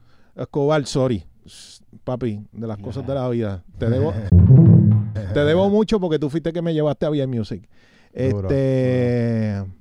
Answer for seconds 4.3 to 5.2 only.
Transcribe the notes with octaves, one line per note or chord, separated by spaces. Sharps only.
F2
G#2
C3
E3
G#2